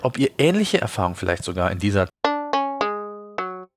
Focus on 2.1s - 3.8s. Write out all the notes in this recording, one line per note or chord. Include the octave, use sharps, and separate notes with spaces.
D4
C#4
G#3
F#3